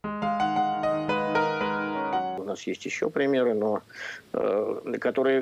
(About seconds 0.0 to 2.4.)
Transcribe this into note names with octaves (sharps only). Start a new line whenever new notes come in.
G#3
G#3 F5
D#3 F#5
G#3 F#5
D#3
D#5
D#3
G#3 B4
D#3
A#4
D#3
G#3 B4
D#3
C#4
F#3 F#5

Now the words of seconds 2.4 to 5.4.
у нас есть еще примеры, но э, которые